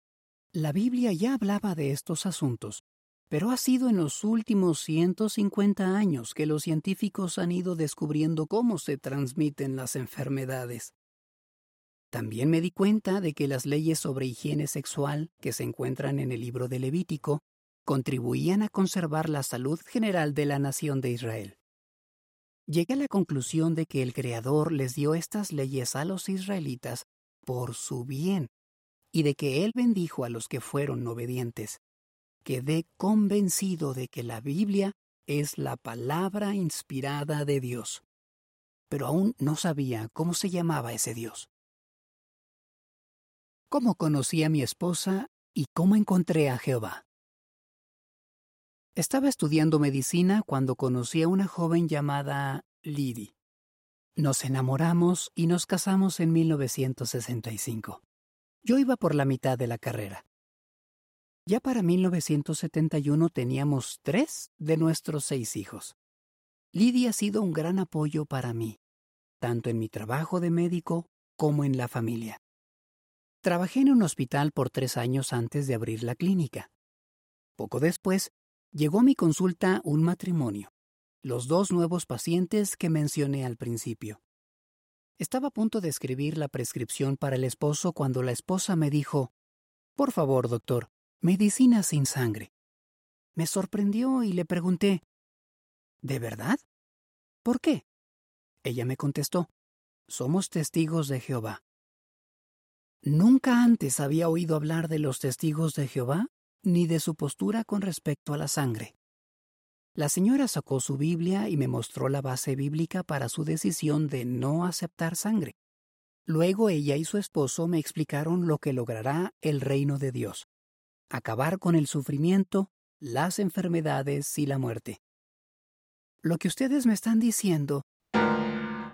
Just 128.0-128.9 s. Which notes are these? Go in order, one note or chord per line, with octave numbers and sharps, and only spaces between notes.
G#1 D2 F3 A#4 B4